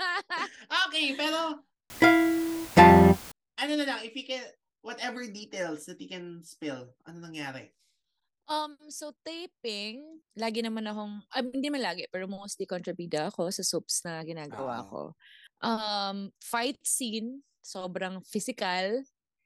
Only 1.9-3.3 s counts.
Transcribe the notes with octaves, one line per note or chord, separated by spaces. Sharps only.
E4 F5
F2 G3 F4 A5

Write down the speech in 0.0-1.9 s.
okay, pero